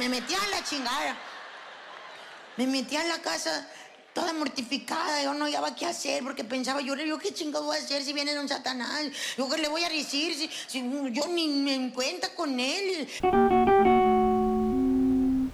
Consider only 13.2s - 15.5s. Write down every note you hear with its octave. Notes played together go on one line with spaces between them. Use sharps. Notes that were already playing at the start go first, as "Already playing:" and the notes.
F#4
A#3 G4
A#3 F#4
G4
A3
A#3 F#4
A3
C4